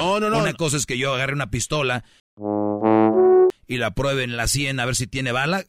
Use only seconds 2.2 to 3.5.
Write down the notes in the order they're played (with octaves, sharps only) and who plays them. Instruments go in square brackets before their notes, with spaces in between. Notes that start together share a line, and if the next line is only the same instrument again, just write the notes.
[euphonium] G#2
A2
F#4